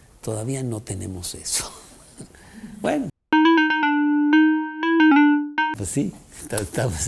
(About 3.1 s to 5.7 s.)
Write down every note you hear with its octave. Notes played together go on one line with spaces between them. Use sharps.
D#4
E4
D#4
D#4
D4
D#4
E4
D#4
C#4
D4
D#4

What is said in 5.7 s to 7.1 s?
pues sí, estamos